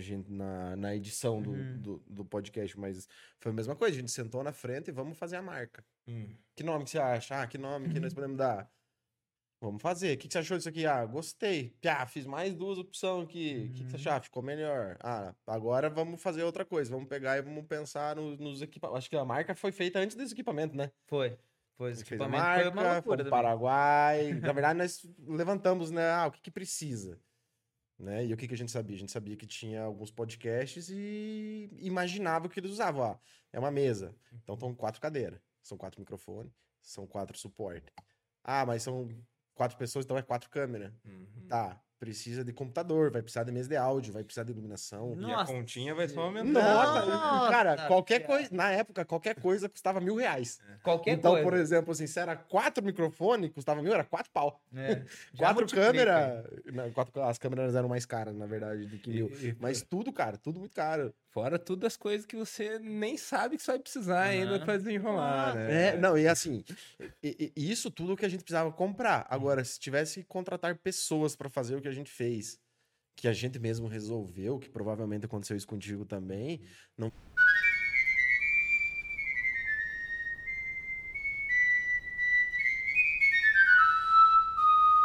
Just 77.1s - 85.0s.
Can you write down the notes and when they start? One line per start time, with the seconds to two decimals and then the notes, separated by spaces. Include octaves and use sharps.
77.37 F#6
77.46 G#6
77.54 A#6
77.63 D7
77.72 C#7
77.83 C#7
77.94 C7
78.06 C7
78.17 B6
78.29 C#7
78.40 D7
79.09 D7
79.17 C#7
79.25 C7
79.35 B6
79.43 C7
79.54 A#6
79.66 A6
79.78 A#6
80.46 C7
81.15 C#7
81.49 B6
82.18 B6
82.51 B6
82.59 C#7
82.64 C7
82.87 C#7
82.95 D#7
83.04 D7
83.21 C#7
83.32 A#6
83.43 A6
83.54 G6
83.66 F#6
83.78 E6
84.57 D#6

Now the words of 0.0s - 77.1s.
a gente na, na edição do, Uhum. do, do podcast, mas foi a mesma coisa, a gente sentou na frente e vamos fazer a marca. Hum. Que nome que você acha? Ah, que nome que nós podemos dar? Vamos fazer. O que, que você achou disso aqui? Ah, gostei. Piá, fiz mais duas opções aqui. O que, que você achou? Ah, ficou melhor. Ah, agora vamos fazer outra coisa. Vamos pegar e vamos pensar no- nos equipamentos. Acho que a marca foi feita antes desse equipamento, né? Foi. Foi. Esse equipamento foi uma marca, loucura também. Paraguai. Na verdade, nós levantamos, né? Ah, o que, que precisa? Né? E o que, que a gente sabia? A gente sabia que tinha alguns podcasts e imaginava o que eles usavam. Ah, é uma mesa. Então estão quatro cadeiras. São quatro microfones. São quatro suporte. Ah, mas são quatro pessoas, então é quatro câmeras. Uhum. Tá. Precisa de computador, vai precisar de mesa de áudio, vai precisar de iluminação. E a Nossa. continha vai só aumentando. Nossa, Nossa, cara, qualquer cara. coisa, na época, qualquer coisa custava mil reais. Qualquer então, coisa. por exemplo, assim, se era quatro microfones, custava mil, era quatro pau. É. Quatro câmeras. As câmeras eram mais caras, na verdade, do que mil. E- e- Mas tudo, cara, tudo muito caro. Fora tudo as coisas que você nem sabe que você vai precisar ainda Aham. pra desenrolar, Ah, né? É, não, e assim, e- e- isso tudo que a gente precisava comprar. Agora, se tivesse que contratar pessoas pra fazer o que a gente fez, que a gente mesmo resolveu, que provavelmente aconteceu isso contigo também, não